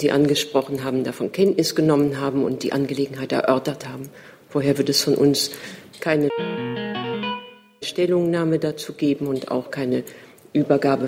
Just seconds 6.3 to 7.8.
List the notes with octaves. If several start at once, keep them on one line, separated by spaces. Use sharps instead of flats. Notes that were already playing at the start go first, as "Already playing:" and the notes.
Already playing: A#4
F3 G#3
B2
G#3
B2 F#4
A#4
G#3
B4